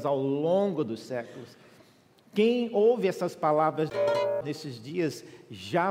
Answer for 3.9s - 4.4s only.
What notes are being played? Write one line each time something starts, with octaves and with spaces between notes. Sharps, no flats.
A#2 G#3 B3
A#4
G#4 B4